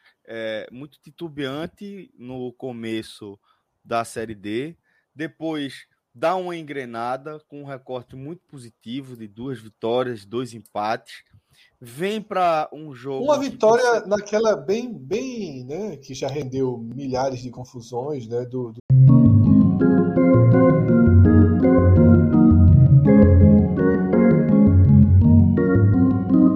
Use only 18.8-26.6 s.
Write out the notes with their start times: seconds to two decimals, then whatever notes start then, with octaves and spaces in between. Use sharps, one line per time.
18.90 C3
19.08 D#3 A#3 C#4
19.26 G#2
19.44 D#3 G#3 C4
19.61 F#3
19.80 C4 F4 G#4
19.98 F3
20.16 C4 F4 C5
20.34 A#2
20.52 F3 C4 F#4 C5
20.70 D#3
20.88 A#3 F4
21.07 F#2
21.24 F3 A#3 D#4 G#4
21.42 F3
21.60 C4 F#4 C5
21.78 F#2
21.96 D#3 A#3 F4
22.15 D#3
22.33 F#3 A#3 D#4
22.51 F2
22.68 C3 D#3
22.86 C#3
23.05 G#3 C#4 G#4 C5
23.22 F2
23.41 D#3 G#3
23.59 F#3
23.77 C#4 F#4 A#4
23.95 F#3
24.13 A#3 F4 G#4 C5
24.31 D#3
24.49 G#3 C#4
24.67 F#2
24.85 C#3 G#3
25.03 F#2
25.22 D#3 A#3
25.40 F#3
25.57 C#4 F4 A#4
25.75 G#2
25.93 F#3 C4
26.11 F#3
26.30 C4 D#4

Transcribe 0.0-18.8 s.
é, muito titubeante no começo da Série D, depois dá uma engrenada com um recorte muito positivo de duas vitórias, dois empates, vem para um jogo. Uma vitória naquela bem, bem, né, que já rendeu milhares de confusões, né, do, do